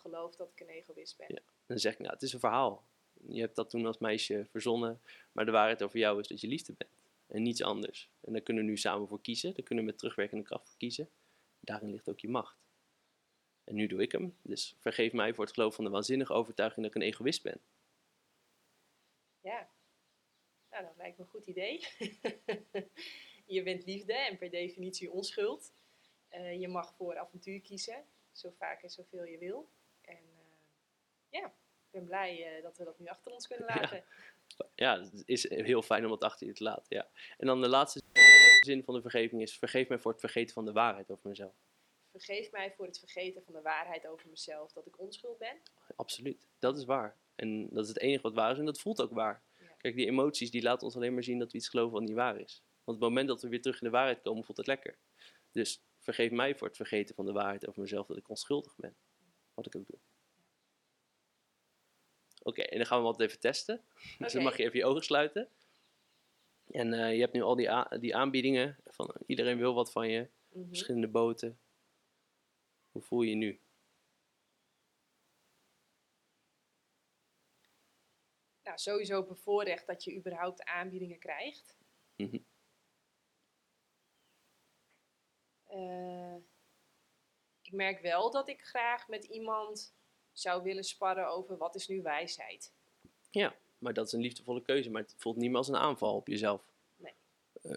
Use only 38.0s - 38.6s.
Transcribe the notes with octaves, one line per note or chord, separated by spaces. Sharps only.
B6